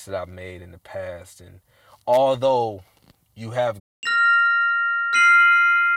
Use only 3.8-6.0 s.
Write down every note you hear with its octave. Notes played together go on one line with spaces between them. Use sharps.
F6 A#6 F7
F6 C7 D#7 F#7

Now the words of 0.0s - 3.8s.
that I've made in the past and although you have